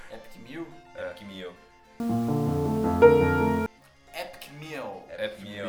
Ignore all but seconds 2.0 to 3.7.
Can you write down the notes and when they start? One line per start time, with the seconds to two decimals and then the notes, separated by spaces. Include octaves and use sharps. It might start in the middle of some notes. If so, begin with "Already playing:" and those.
Already playing: A#3
2.09 A#2
2.28 D3
2.46 F2
2.66 A3
2.84 F2
3.02 D3 A#4
3.21 F2
3.40 A3